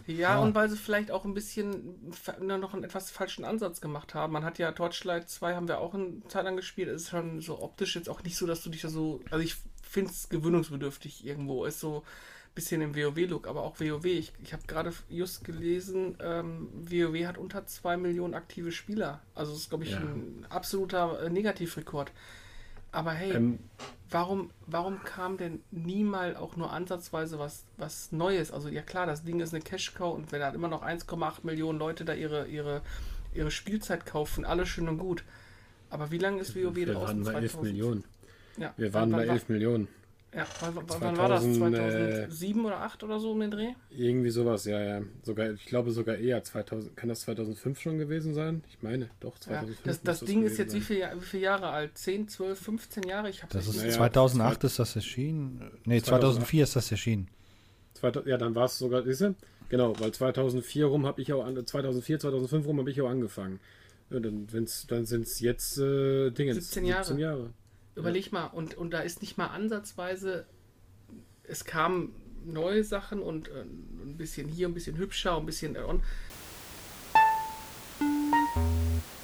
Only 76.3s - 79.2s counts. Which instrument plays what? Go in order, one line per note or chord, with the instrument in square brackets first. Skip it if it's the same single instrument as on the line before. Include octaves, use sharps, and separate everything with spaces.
[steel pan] A5
[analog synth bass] D4
[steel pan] A#5
[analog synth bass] E2